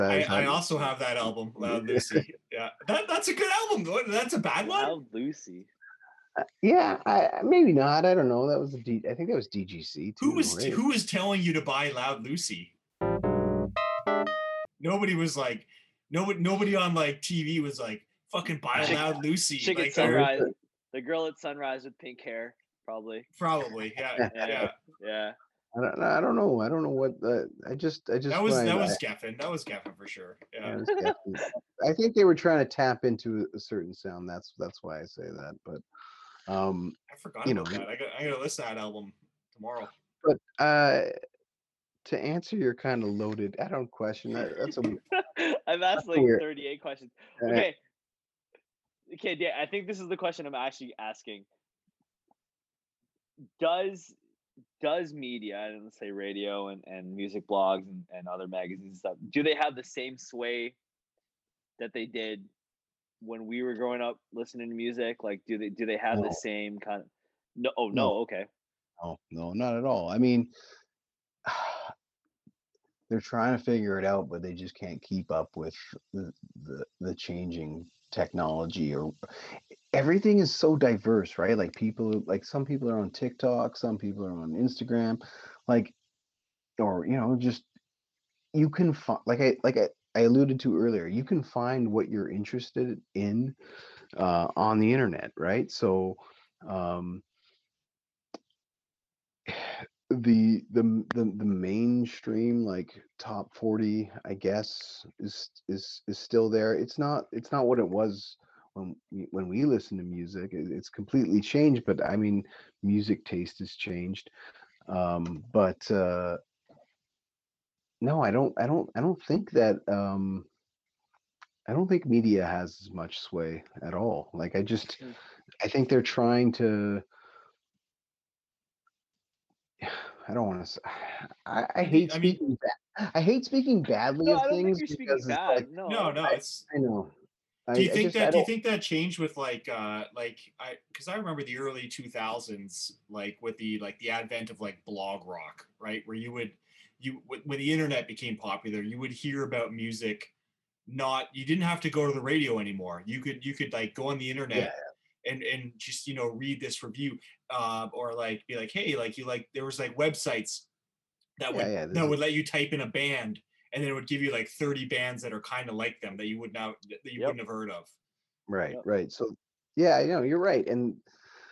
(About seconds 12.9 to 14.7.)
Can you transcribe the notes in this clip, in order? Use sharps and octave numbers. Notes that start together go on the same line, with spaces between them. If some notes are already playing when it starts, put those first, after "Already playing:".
A1 F3 G3
B1 G2 F#3 G#3
D#5 E5 C6 D#6 E6
G#3 D4 G4 E5
D#5